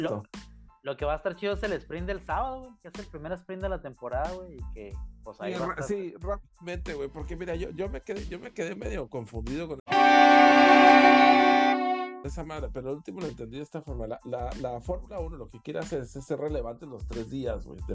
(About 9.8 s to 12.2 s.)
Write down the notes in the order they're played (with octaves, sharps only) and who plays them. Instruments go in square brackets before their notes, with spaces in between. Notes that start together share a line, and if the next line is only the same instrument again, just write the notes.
[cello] C4 D4 [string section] F#4 [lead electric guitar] G4 [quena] G5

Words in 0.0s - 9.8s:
Lo que va a estar chido es el sprint del sábado, güey, que es el primer sprint de la temporada, güey, y que pues ahí sí, rápidamente, güey, porque mira, yo, yo me quedé, yo me quedé medio confundido con